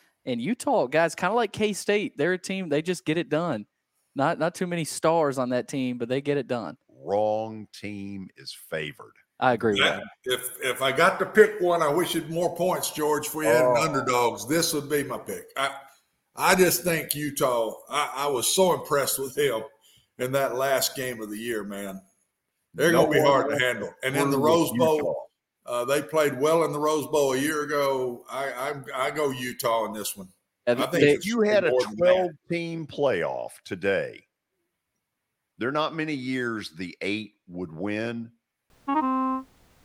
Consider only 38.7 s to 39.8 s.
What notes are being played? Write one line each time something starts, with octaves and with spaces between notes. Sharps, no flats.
C#4
D#4
C4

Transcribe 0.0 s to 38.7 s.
And Utah guys, kind of like K State, they're a team. They just get it done. Not not too many stars on that team, but they get it done. Wrong team is favored. I agree with That- that. if if I got to pick one, I wish it more points, George. If we had Oh. an underdogs, this would be my pick. I I just think Utah. I, I was so impressed with him in that last game of the year, man. They're No going to be hard to handle. And in the Rose Bowl, uh, they played well in the Rose Bowl a year ago. I I, I go Utah in this one. And I think If you had a more than that. 12 team playoff today, there are not many years the eight would win.